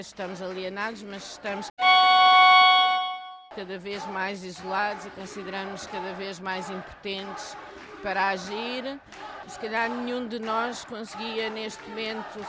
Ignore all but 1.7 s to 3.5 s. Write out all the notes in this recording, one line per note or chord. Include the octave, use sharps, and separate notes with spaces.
F#5 C#6